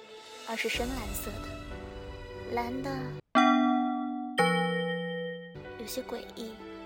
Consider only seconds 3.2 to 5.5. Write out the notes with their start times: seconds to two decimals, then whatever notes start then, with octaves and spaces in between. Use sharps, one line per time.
3.35 B3 D4 F#5
4.38 F3 B4 A#6 G7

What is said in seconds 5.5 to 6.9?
有些诡异，